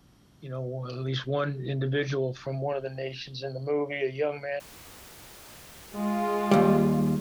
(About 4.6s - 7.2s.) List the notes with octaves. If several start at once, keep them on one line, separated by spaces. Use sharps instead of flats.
G#3 F4
D#2 G3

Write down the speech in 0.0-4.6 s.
you know, at least one individual from one of the nations in the movie, a young man.